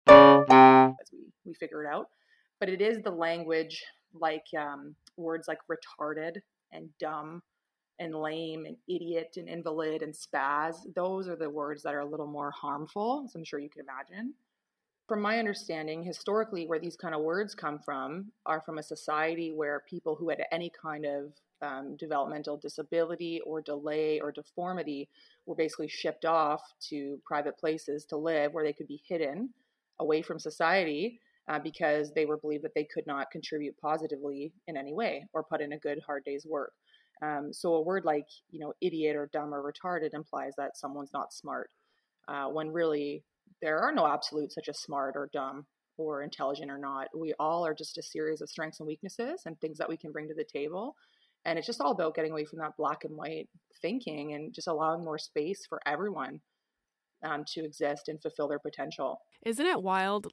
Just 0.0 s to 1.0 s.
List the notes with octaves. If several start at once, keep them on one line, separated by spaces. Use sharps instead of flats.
C#3 D5
C3 G5